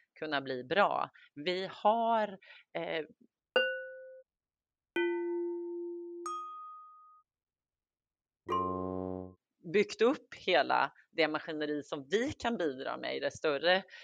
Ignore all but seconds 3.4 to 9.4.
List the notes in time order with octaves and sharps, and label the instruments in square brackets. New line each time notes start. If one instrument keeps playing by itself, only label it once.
[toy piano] C5
[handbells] F4
D#6
[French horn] F#2 [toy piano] F4 A4 C6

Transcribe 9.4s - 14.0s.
byggt upp hela det maskineri som vi kan bidra med i det större